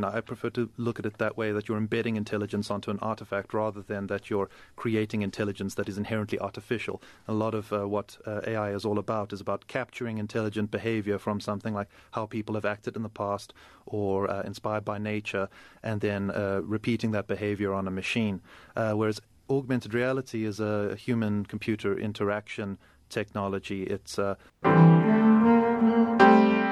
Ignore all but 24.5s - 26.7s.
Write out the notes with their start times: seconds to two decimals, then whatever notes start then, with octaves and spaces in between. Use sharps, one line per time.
24.64 D3 E3 G3 C4 G4
25.03 A3
25.42 A#3
25.80 A#3
26.19 G3 A3 C4 G4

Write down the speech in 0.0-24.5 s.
I prefer to look at it that way that you're embedding intelligence onto an artifact rather than that you're creating intelligence that is inherently artificial. A lot of uh, what uh, AI is all about is about capturing intelligent behavior from something like how people have acted in the past or uh, inspired by nature and then repeating that behavior on a machine. Whereas augmented reality is a human computer interaction technology. It's uh,